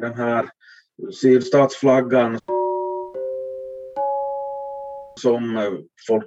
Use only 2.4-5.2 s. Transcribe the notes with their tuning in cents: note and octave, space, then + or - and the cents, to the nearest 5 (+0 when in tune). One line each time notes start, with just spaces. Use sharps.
F#4 -10 D5 +0 A#5 +35
G4 +0 C5 +0
C#5 +0 G#5 +20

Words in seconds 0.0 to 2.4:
den här sydstatsflaggan